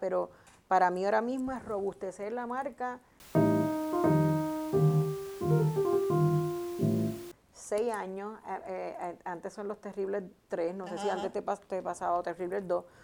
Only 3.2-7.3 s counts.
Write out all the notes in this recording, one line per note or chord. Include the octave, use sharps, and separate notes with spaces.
A1 A2 G3 D#4
F4
F2 D#3 G3 D#4
D#2 D3 G3 G4
D#2 D3 G3 F4
A#4
A4
G4
F4
G4
G1 G2 D#3 F4
A1 A2 G3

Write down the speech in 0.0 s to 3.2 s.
Pero para mí ahora mismo es robustecer la marca